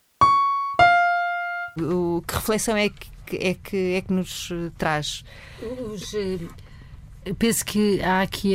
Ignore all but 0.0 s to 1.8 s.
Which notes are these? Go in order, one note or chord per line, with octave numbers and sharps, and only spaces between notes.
C#6
F5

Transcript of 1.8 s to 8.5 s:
O, que reflexão é que, é que, é que nos traz? Os, penso que há aqui